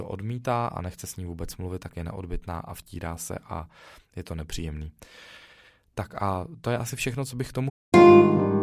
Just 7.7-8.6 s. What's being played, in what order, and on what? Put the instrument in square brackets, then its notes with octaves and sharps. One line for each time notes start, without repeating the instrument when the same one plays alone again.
[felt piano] G#2 D#3 G3 D4 [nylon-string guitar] F4
[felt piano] G#2 D#3 G3 D4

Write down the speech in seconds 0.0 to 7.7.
odmítá a nechce s ní vůbec mluvit, tak je neodbitná a vtírá se a je to nepříjemný. Tak a to je asi všechno, co bych tomu